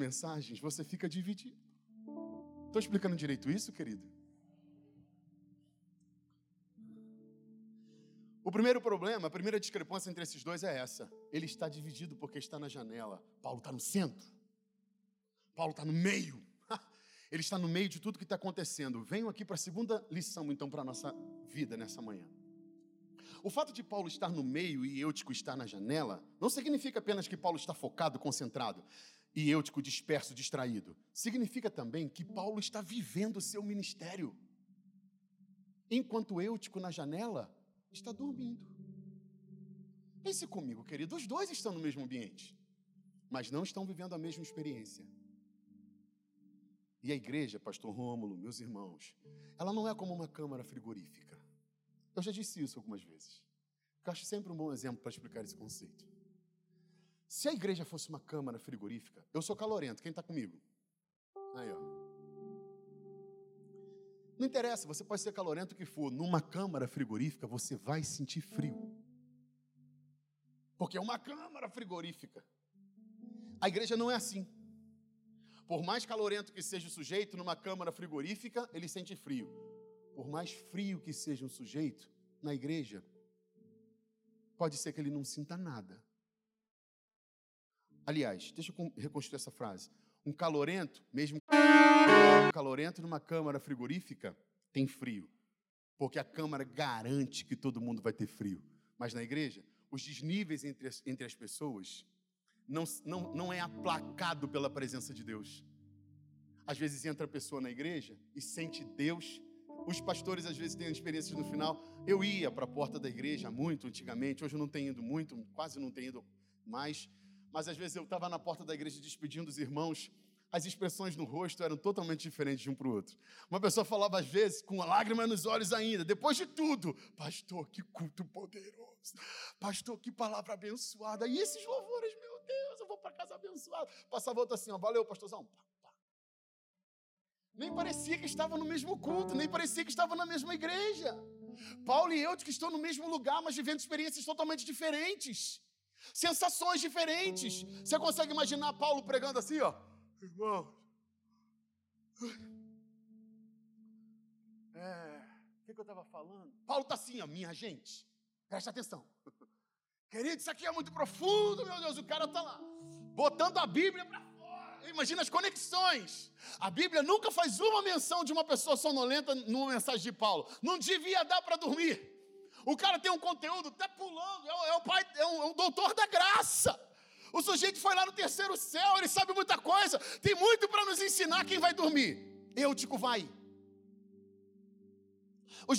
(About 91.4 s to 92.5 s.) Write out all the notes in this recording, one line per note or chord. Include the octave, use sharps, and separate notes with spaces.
D4 D#4
D3 G#3 F#4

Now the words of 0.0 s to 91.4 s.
mensagens, você fica dividido. Estou explicando direito isso, querido? O primeiro problema, a primeira discrepância entre esses dois é essa. Ele está dividido porque está na janela. Paulo está no centro. Paulo está no meio. Ele está no meio de tudo que está acontecendo. Venho aqui para a segunda lição, então, para a nossa vida nessa manhã. O fato de Paulo estar no meio e Eutico estar na janela não significa apenas que Paulo está focado, concentrado e Eutico disperso, distraído. Significa também que Paulo está vivendo o seu ministério. Enquanto Eutico na janela está dormindo. Pense comigo, querido, os dois estão no mesmo ambiente, mas não estão vivendo a mesma experiência. E a igreja, pastor Rômulo, meus irmãos, ela não é como uma câmara frigorífica. Eu já disse isso algumas vezes. Eu acho sempre um bom exemplo para explicar esse conceito. Se a igreja fosse uma câmara frigorífica, eu sou calorento, quem está comigo? Aí, ó. Não interessa, você pode ser calorento que for, numa câmara frigorífica você vai sentir frio. Porque é uma câmara frigorífica. A igreja não é assim. Por mais calorento que seja o sujeito, numa câmara frigorífica, ele sente frio por mais frio que seja um sujeito, na igreja, pode ser que ele não sinta nada. Aliás, deixa eu reconstruir essa frase. Um calorento, mesmo